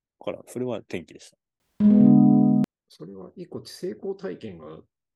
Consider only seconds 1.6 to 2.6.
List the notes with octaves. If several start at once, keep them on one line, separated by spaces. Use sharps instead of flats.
G#3
B3
D3